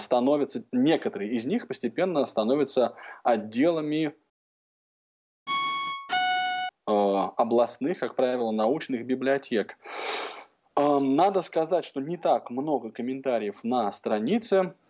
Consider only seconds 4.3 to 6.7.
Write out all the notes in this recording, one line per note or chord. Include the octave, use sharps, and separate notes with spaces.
C#6
F#5